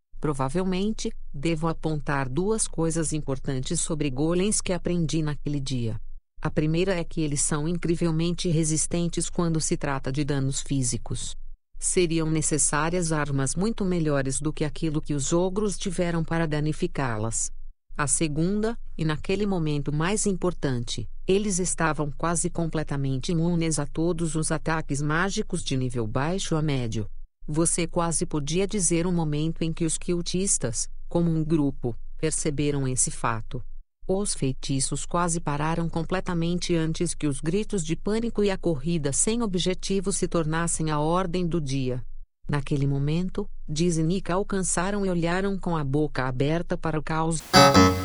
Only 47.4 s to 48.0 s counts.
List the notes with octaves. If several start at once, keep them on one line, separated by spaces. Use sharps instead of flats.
C#3 F#3
F#2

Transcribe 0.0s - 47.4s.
Provavelmente, devo apontar duas coisas importantes sobre golems que aprendi naquele dia. A primeira é que eles são incrivelmente resistentes quando se trata de danos físicos. Seriam necessárias armas muito melhores do que aquilo que os ogros tiveram para danificá-las. A segunda, e naquele momento mais importante, eles estavam quase completamente imunes a todos os ataques mágicos de nível baixo a médio. Você quase podia dizer o momento em que os cultistas, como um grupo, perceberam esse fato. Os feitiços quase pararam completamente antes que os gritos de pânico e a corrida sem objetivo se tornassem a ordem do dia. Naquele momento, Diz e Nika alcançaram e olharam com a boca aberta para o caos